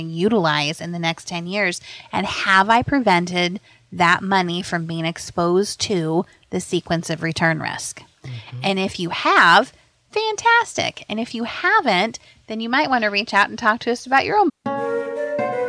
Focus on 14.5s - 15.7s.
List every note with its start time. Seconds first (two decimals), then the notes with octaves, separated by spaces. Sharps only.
14.66 C#4
14.79 A#4
15.16 D5
15.39 C5 F#5
15.51 B4